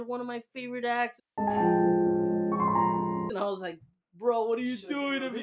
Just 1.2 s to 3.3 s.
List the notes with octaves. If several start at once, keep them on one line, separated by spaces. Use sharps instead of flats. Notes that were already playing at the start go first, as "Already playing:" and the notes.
G#3 A5
G#5
F3 G5 A5
F3
C#4
G#3
F3 C#6
C6
B5
F3 G#5 A#5
C#4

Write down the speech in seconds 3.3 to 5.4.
And I was like, bro, what are you Shit, doing to me.